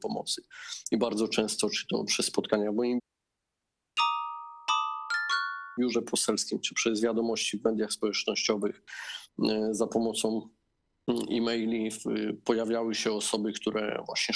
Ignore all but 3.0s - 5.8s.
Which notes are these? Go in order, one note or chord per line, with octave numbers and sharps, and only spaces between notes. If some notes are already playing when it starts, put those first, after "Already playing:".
A#5 D6 D#6 D#7 F7
A5 B5 D6 D#6
F6 A6
C#6 F6 F#6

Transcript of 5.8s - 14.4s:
biurze poselskim, czy przez wiadomości w mediach społecznościowych, e, za pomocą mm, e-maili pojawiały się osoby, które właśnie